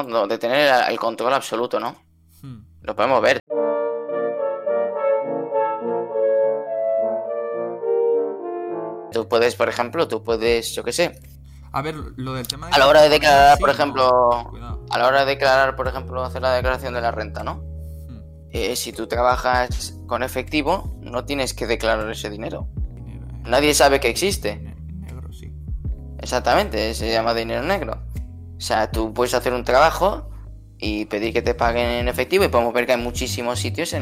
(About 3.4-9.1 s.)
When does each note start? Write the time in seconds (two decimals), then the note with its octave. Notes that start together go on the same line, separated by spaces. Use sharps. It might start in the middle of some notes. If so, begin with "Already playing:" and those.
3.50 D3 A3 A#4 D5
4.07 C#3 F3 A#3 A#4 D5
4.36 A4 C#5
4.66 A2 G3 A#3 A#4 D5
4.94 A4 C#5
5.23 C#3 E3 A#3
5.51 A4 C#5
5.81 A#2 F3 A#3
6.10 A4 C#5
6.39 D3 A3
6.66 C#5 E5
6.96 A#2 A3
7.25 A#4 D5
7.53 A#2 F3 A#3
7.82 G4 A#4
8.10 D3 A3
8.39 F4 A4
8.68 A2 E3 A3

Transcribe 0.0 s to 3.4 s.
No, De tener el, el control absoluto, ¿no? hmm. Lo podemos ver.